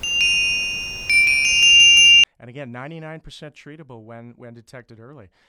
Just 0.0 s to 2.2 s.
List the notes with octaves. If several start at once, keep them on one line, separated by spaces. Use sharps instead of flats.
F7
D#7
D7
D#7
F7
F7
F7
F7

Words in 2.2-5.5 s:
And again, 99% treatable when when detected early.